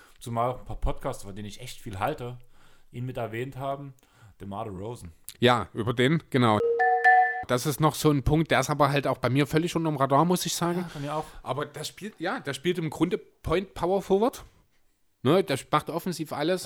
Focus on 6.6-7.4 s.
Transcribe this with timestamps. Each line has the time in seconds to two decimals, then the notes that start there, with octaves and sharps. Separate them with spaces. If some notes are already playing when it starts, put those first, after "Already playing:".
Already playing: A#4
6.79 F#5 A6
7.04 F#5 A6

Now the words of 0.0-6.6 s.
Zumal auch ein paar Podcasts, von denen ich echt viel halte, ihn mit erwähnt haben. DeMar Rosen. Ja, über den, genau.